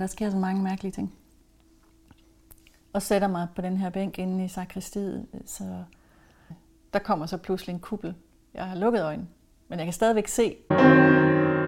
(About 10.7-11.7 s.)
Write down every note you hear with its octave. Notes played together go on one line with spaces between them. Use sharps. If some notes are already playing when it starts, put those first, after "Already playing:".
Already playing: F#2 D#3 C#4 D#4
C4
D#3